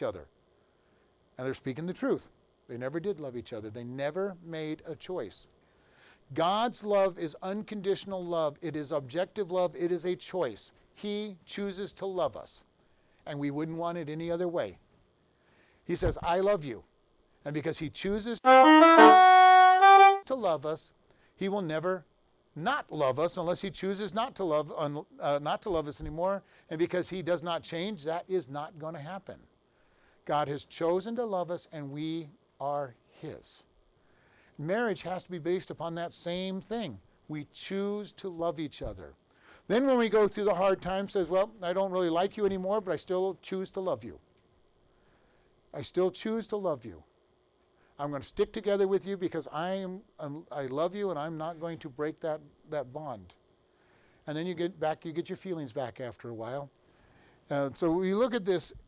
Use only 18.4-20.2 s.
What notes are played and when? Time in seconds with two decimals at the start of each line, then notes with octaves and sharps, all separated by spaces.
18.47 C4
18.64 D#4
18.81 E4
18.98 A3 D#4 F#4
19.81 G4
19.98 G4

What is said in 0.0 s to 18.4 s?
other. And they're speaking the truth. They never did love each other. They never made a choice. God's love is unconditional love. It is objective love. It is a choice. He chooses to love us. And we wouldn't want it any other way. He says, I love you. And because He chooses